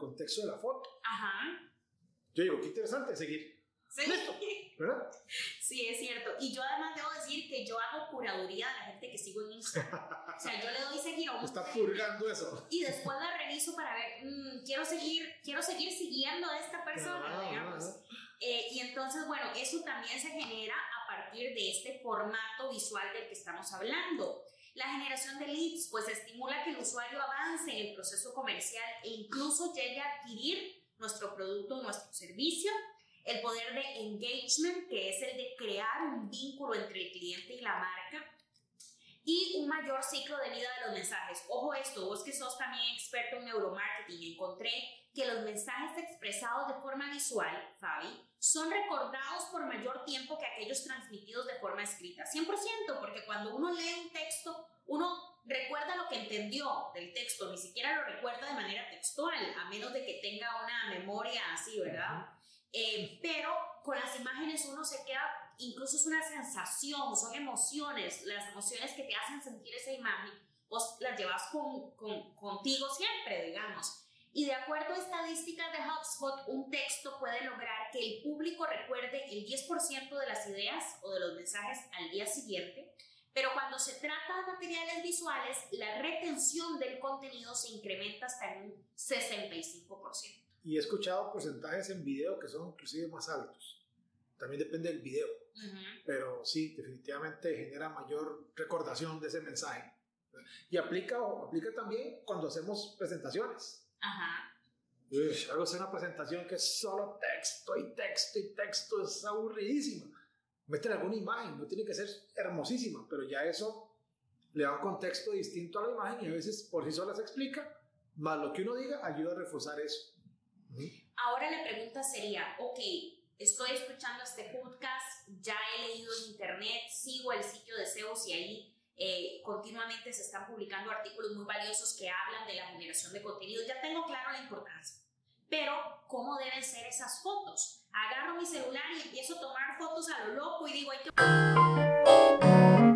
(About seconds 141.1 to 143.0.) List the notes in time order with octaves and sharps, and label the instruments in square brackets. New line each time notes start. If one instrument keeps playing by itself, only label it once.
[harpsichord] D#3 F3 B5 [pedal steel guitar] G#4 E6 G6
[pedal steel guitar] A#4 C6
D4 A#4 D5
[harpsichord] E4 G4 G#4 [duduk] C#5
[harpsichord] D2 D3 [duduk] F#3 [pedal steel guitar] B3 D#4
[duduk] A#3 [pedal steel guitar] C#4 G#4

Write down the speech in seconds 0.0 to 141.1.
contexto de la foto. Ajá. Yo digo, qué interesante seguir. Sí. ¿Verdad? Sí, es cierto. Y yo además debo decir que yo hago curaduría de la gente que sigo en Instagram. o sea, yo le doy seguir a un Está purgando eso. Y después la reviso para ver, mmm, quiero seguir, quiero seguir siguiendo a esta persona, Ah, digamos. ah, Eh, y entonces, bueno, eso también se genera a partir de este formato visual del que estamos hablando. La generación de leads, pues estimula que el usuario avance en el proceso comercial e incluso llegue a adquirir nuestro producto o nuestro servicio. El poder de engagement, que es el de crear un vínculo entre el cliente y la marca. Y un mayor ciclo de vida de los mensajes. Ojo esto, vos que sos también experto en neuromarketing, encontré que los mensajes expresados de forma visual, Fabi, son recordados por mayor tiempo que aquellos transmitidos de forma escrita. 100%, porque cuando uno lee un texto, uno recuerda lo que entendió del texto, ni siquiera lo recuerda de manera textual, a menos de que tenga una memoria así, ¿verdad? Eh, pero con las imágenes uno se queda, incluso es una sensación, son emociones, las emociones que te hacen sentir esa imagen, vos las llevas con, con, contigo siempre, digamos. Y de acuerdo a estadísticas de HubSpot, un texto puede lograr que el público recuerde el 10% de las ideas o de los mensajes al día siguiente, pero cuando se trata de materiales visuales, la retención del contenido se incrementa hasta en un 65%. Y he escuchado porcentajes en video que son inclusive más altos. También depende del video. Ujú. Pero sí, definitivamente genera mayor recordación de ese mensaje. Y aplica, o aplica también cuando hacemos presentaciones. Ajá. Uy, hago una presentación que es solo texto y texto y texto, es aburridísima. Meten alguna imagen, no tiene que ser hermosísima, pero ya eso le da un contexto distinto a la imagen y a veces por sí sola se explica, más lo que uno diga ayuda a reforzar eso. Ujú. Ahora la pregunta sería, ok, estoy escuchando este podcast, ya he leído en internet, sigo el sitio de Zeus y ahí eh, continuamente se están publicando artículos muy valiosos que hablan de la generación de contenido, ya tengo claro la importancia. Pero, ¿cómo deben ser esas fotos? Agarro mi celular y empiezo a tomar fotos a lo loco y digo, ay, qué